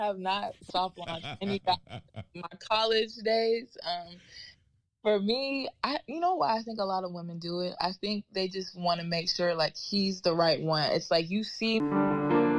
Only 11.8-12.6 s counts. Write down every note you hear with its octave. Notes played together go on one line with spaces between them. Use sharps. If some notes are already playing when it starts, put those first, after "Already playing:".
Already playing: D3
G3 D4
D3
F3 A#3 D4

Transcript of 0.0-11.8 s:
have not soft launched any guy my college days. Um, for me, I you know why I think a lot of women do it. I think they just want to make sure like he's the right one. It's like you see